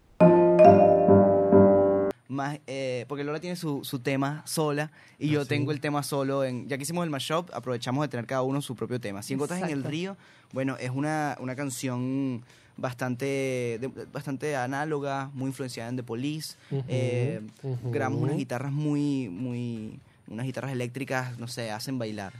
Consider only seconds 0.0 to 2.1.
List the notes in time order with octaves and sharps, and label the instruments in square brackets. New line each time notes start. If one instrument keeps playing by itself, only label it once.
[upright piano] F3 [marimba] D#5
[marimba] D#5
[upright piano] G2 [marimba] F5
[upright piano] G2
G2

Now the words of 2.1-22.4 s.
más eh, porque Lola tiene su, su tema sola y Ah, yo sí. tengo el tema solo. En, ya que hicimos el mashup, aprovechamos de tener cada uno su propio tema. Cien Gotas en el. Río, bueno, es una, una canción bastante, de- bastante análoga, muy influenciada en The Police. Eh, ujú. Grabamos unas guitarras muy, muy, unas guitarras eléctricas, no sé, hacen bailar.